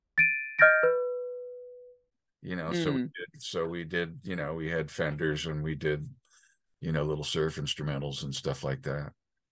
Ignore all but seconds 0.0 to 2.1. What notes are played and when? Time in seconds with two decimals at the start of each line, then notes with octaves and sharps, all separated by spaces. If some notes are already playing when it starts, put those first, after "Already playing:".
0.18 A6 D7 D#7
0.59 D#5 F6 G6 A6 A#6 D7
0.83 B4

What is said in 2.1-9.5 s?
You know, so we Mm. did so we did, you know, we had fenders and we did, you know, little surf instrumentals and stuff like that.